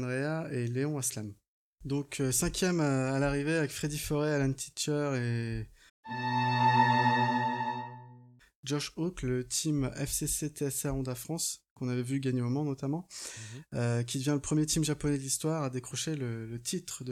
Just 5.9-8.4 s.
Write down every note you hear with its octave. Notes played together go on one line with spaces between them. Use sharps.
B2 A5 A#5